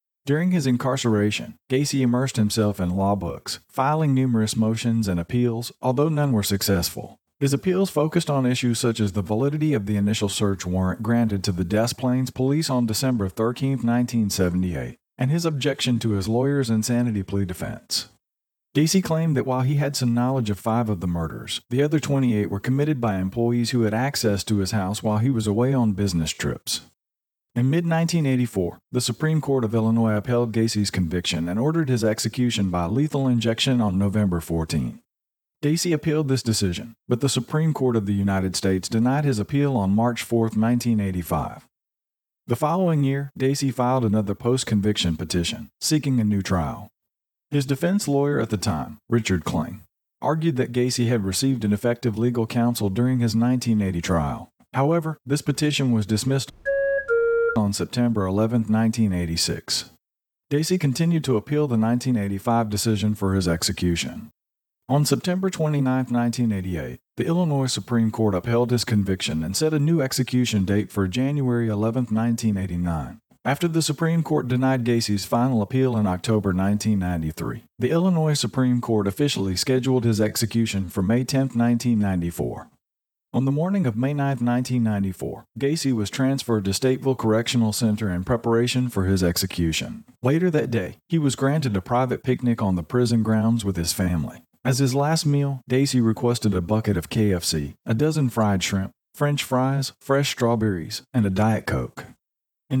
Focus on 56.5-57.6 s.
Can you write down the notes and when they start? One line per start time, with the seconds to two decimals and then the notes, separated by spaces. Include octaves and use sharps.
56.66 C#5
57.09 A#4